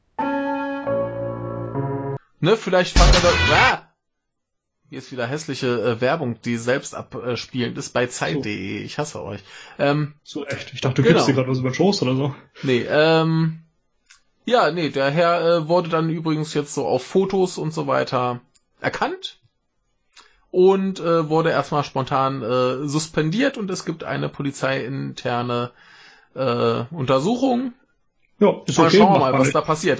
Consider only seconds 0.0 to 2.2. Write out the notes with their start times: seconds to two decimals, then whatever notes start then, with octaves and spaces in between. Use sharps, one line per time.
0.19 C#4 A5
0.87 A#1 C#5
1.75 C#3